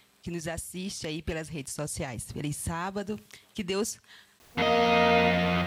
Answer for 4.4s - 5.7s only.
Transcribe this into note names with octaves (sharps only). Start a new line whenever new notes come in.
F2 A#3 D#5